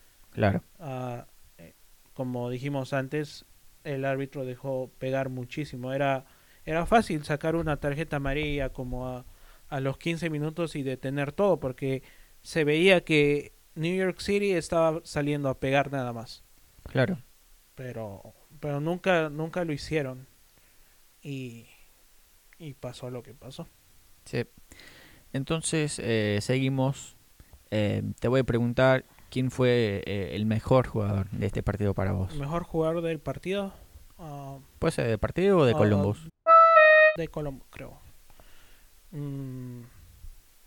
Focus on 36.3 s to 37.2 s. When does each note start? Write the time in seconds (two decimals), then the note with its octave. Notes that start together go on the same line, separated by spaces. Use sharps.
36.48 E5
36.76 D#5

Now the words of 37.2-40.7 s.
De Columbus, creo. Mm,